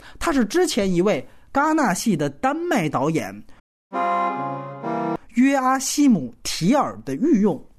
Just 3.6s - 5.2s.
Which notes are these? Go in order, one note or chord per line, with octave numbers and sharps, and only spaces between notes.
G3 C4 F4 G#4
C#3
E3 G3 A#3